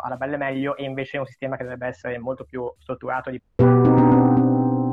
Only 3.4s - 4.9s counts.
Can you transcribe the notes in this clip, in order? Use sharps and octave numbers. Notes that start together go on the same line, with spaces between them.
B2 B3 G4 B4
C4 D#4
B3 D4
C4
C4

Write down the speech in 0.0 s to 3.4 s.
alla bella e meglio, e invece un sistema che dovrebbe essere molto più strutturato di